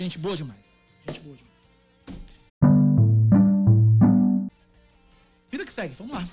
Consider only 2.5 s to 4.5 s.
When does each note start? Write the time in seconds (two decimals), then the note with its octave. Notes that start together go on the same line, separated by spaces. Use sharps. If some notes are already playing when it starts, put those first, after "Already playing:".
2.62 D3 G3 B3
2.98 A2
3.32 G3 B3 D4
3.67 A2
4.01 G3 B3 D4